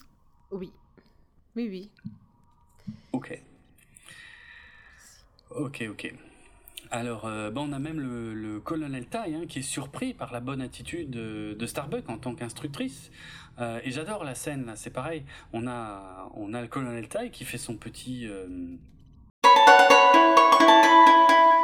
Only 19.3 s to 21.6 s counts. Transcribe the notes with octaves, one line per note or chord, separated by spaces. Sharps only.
C#5 B5
A5
C#5 F#5
F#5
C#5 B5
E4
C#5 C#6
C#6
E4
A5
E4 B5
E4
E4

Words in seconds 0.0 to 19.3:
Oui. Oui, oui. Ok. Ok, ok. Alors, euh, on a même le, colonel Tai hein, qui est surpris par la bonne attitude de, Starbuck en tant qu'instructrice. Euh, et j'adore la scène, là, c'est pareil. On a, on a le colonel Tai qui fait son petit, euh,